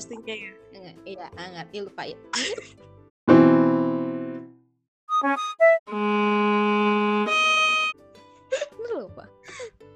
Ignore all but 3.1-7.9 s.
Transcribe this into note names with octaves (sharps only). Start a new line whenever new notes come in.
B2 E3 C4
D#6
C#4
D#6
E5
G#3
D#5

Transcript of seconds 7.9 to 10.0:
Lupa